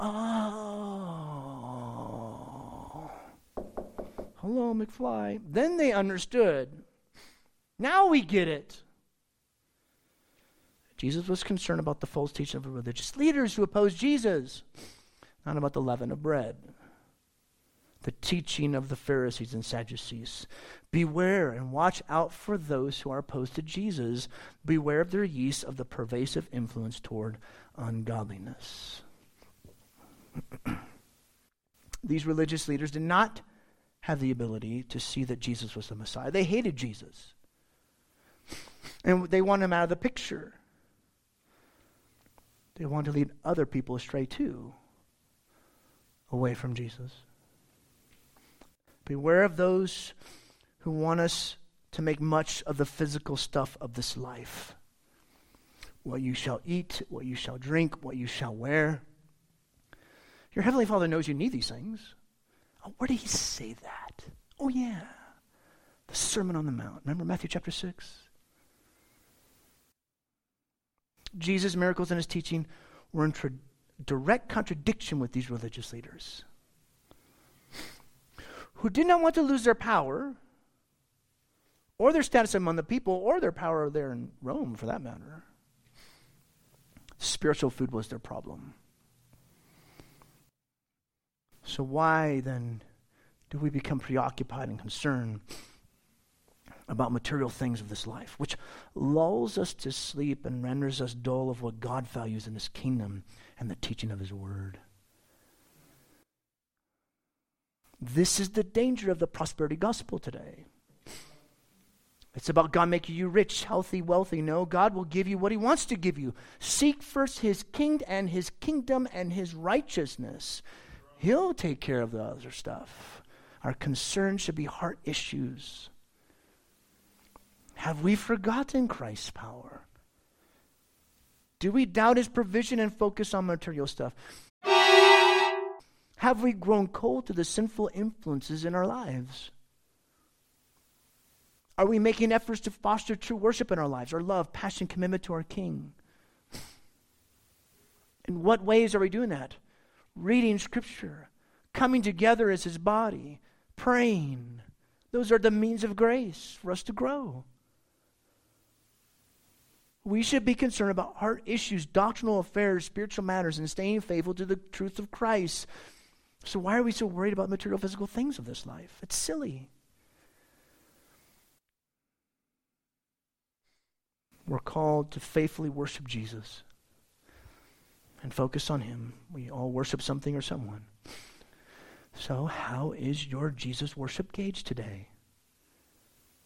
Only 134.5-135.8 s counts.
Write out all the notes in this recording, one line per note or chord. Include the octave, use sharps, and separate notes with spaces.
F#4 G4 E5 G#5 A#5 B5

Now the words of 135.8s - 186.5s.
Have we grown cold to the sinful influences in our lives? Are we making efforts to foster true worship in our lives, our love, passion, commitment to our King? In what ways are we doing that? Reading Scripture, coming together as His body, praying. Those are the means of grace for us to grow. We should be concerned about heart issues, doctrinal affairs, spiritual matters, and staying faithful to the truth of Christ. So, why are we so worried about material, physical things of this life? It's silly. We're called to faithfully worship Jesus and focus on Him. We all worship something or someone. So, how is your Jesus worship gauge today?